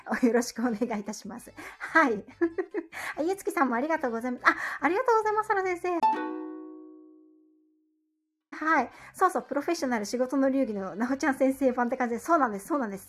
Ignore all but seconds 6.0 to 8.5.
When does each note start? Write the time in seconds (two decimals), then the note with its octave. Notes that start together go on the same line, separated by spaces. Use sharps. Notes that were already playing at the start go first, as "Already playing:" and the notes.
6.03 A5
6.13 D#4 F#4 B4